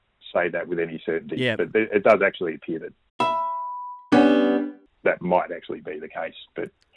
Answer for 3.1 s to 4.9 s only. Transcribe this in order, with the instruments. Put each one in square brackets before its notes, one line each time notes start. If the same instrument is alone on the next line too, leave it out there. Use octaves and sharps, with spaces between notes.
[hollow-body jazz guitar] E5 [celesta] B5
[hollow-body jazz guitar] G3 B3 C#4 [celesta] D4